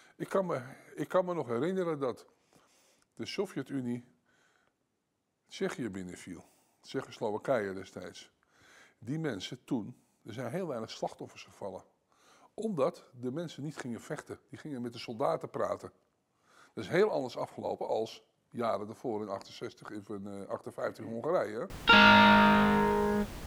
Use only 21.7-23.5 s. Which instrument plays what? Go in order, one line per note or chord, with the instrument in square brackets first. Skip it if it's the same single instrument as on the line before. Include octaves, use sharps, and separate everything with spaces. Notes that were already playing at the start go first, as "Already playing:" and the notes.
[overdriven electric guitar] G#3 A#4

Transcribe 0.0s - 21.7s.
ik, kan me, ik kan me nog herinneren dat de Sovjet-Unie Tsjechië binnenviel. Tsjechoslowakije destijds. Die mensen toen, er zijn heel weinig slachtoffers gevallen. Omdat de mensen niet gingen vechten. Die gingen met de soldaten praten. Dat is heel anders afgelopen als jaren daarvoor in 68 in eh, 58 in Hongarije.